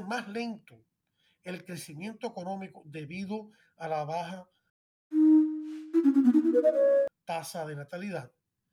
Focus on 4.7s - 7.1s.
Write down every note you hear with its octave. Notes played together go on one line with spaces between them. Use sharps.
D#4
E4
C#4
C#4
B3
D#4
E4
B4
D#5
C#5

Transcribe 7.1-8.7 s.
tasa de natalidad